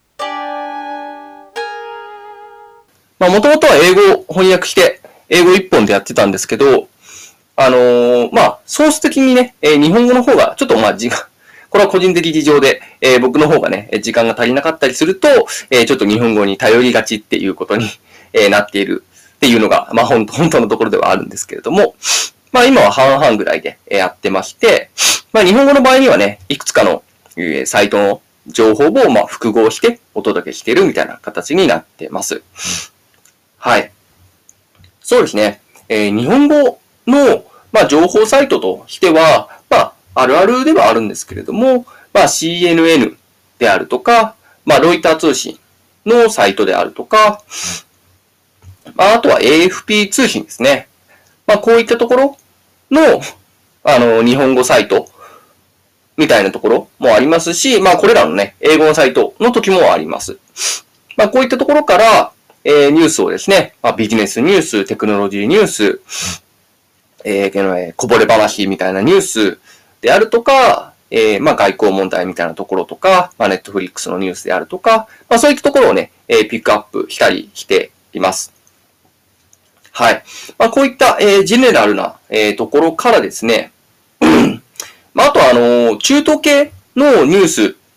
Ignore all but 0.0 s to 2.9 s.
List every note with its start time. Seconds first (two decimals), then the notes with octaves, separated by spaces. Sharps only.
0.19 D4 G4 D5 G#5
1.56 G#4 A#4 G#5